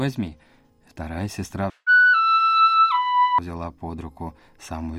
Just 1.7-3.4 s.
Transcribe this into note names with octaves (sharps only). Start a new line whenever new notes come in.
F#6
E6
B5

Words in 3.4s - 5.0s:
взяла под руку самую